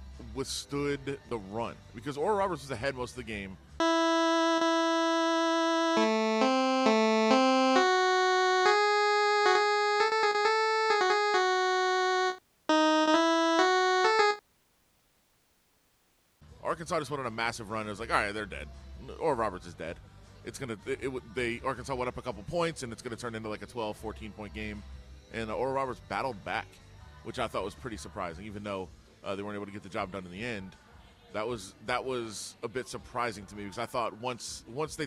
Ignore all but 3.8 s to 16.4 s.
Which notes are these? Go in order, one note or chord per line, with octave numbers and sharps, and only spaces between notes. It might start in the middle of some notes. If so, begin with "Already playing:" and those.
Already playing: E4
E4
A3
C4
A3
C4
F#4
G#4
F#4
G#4
A4
A4
G#4
G#4
A4
G#4
F#4
G#4
F#4
D#4
D#4
E4
F#4
A4
G#4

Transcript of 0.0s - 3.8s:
withstood the run because Oral Roberts was ahead most of the game.